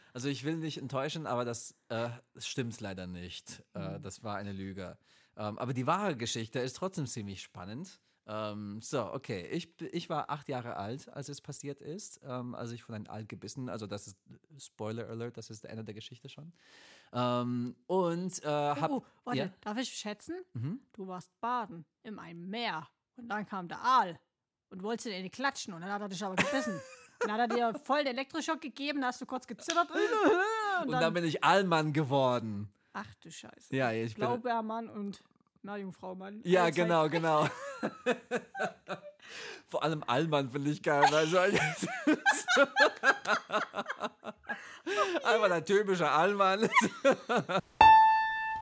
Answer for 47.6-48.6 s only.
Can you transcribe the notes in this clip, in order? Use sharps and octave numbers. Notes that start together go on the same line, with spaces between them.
A5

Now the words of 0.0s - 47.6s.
also ich will nicht enttäuschen, aber das, äh, stimmt leider nicht. Äh, das war eine Lüge. Ähm, aber die wahre Geschichte ist trotzdem ziemlich spannend. Ähm, so, okay. Ich, ich war acht Jahre alt, als es passiert ist. Ähm, als ich von einem Aal gebissen, also das ist Spoiler Alert, das ist der Ende der Geschichte schon. Ähm, und äh, hab, Oh, warte, ja, darf ich schätzen? Du warst baden in einem Meer und dann kam der Aal und wollte dir in die klatschen und dann hat er dich aber gebissen. dann hat er dir voll den Elektroschock gegeben, da hast du kurz gezittert und und dann, dann bin ich Allmann geworden. ach du Scheiße. Ja, ich bin. Blaubeermann und Meerjungfraumann. Ja, Alle zwei- genau, genau. Vor allem Allmann finde ich geil. Also, Einfach der typische Allmann.